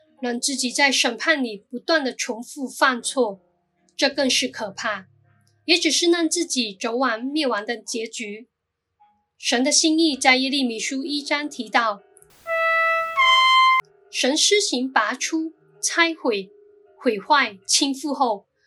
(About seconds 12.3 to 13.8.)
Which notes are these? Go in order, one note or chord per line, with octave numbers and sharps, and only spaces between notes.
E5
C6